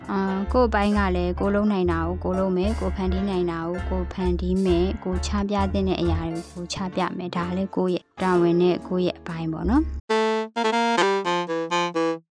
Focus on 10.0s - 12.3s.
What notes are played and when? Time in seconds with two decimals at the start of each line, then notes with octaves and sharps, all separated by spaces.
10.09 A3
10.56 A#3
10.64 A3
10.72 A#3
10.97 F3
11.02 G3
11.25 F3
11.48 E3
11.71 F3
11.95 E3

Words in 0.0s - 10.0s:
အာကို့အပိုင်းကလည်းကိုလုံးနိုင်တာကိုကိုလုံးမယ်ကိုဖန်တီးနိုင်တာကိုကိုဖန်တီးမယ်ကိုချပြတဲ့အရာတွေကိုကိုချပြမယ်ဒါလည်းကိုရဲ့တာဝန်နဲ့ကိုရဲ့အပိုင်းပေါ့နော်